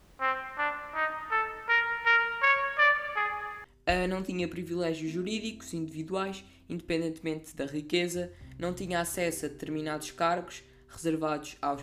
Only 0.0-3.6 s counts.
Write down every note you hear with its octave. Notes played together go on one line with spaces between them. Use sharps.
C4
D4
D#4
A4
A#4
A#4
C#5
D5
G#4